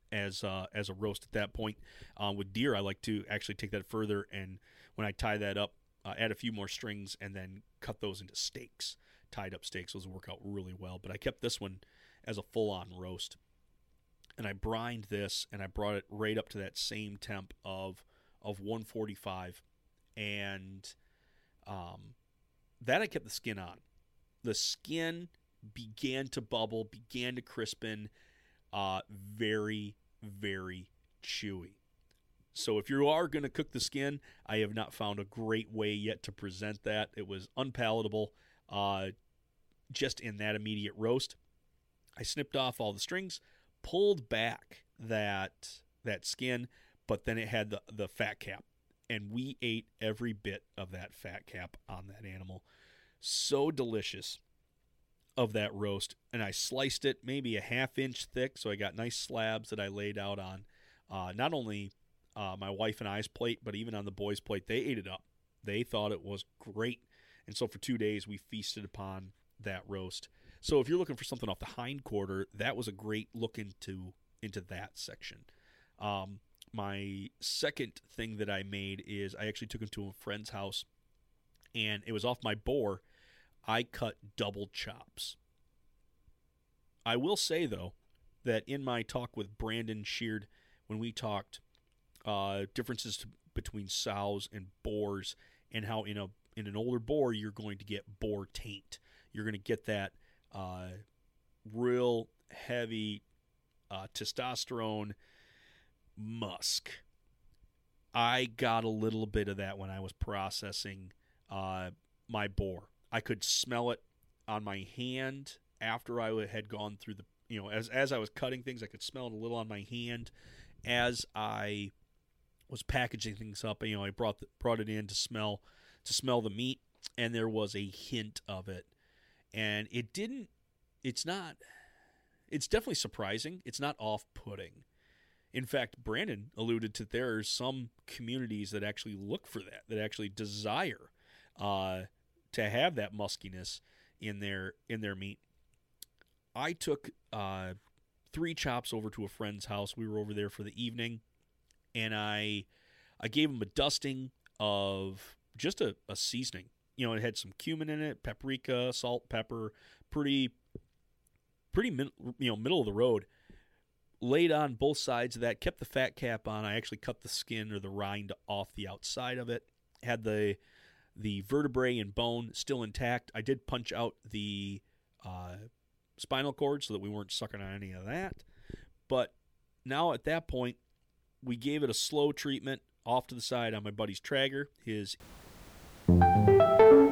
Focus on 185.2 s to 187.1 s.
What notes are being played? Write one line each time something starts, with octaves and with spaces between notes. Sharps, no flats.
F2
G5
G#2
G4
E5
A4
C#4